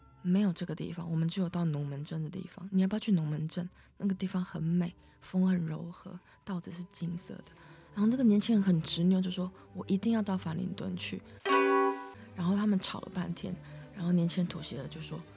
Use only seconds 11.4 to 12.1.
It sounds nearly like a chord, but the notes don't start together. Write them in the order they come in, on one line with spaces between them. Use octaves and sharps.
G4 C#4 B4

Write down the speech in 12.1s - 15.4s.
然后他们吵了半天，然后年轻人妥协了，就说